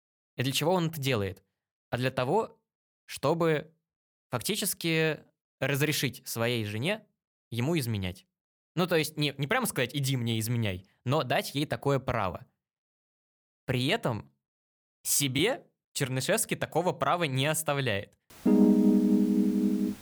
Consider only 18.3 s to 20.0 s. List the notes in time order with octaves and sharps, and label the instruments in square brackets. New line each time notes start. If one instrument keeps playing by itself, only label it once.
[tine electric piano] G3 G#3 B3 D#4 G#4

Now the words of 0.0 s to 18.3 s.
И для чего он это делает? А для того, чтобы фактически разрешить своей жене ему изменять. Ну, то есть не, не прямо сказать «иди мне изменяй», но дать ей такое право. При этом себе Чернышевский такого права не оставляет.